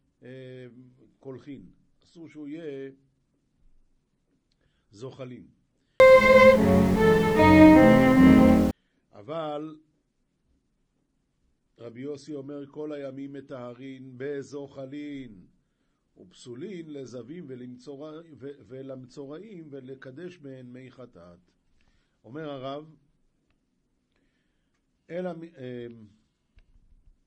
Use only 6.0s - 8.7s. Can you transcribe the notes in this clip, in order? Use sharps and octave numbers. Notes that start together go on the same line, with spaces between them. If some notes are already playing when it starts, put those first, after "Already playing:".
Already playing: C5
A2 G#3
F#2 C#3 F#3 A3
F#2 E3 G#3 A4
F#2 C#3 F#3 D#4
C3 E3 A3 C4
E2 D#3 F#3 A3 C4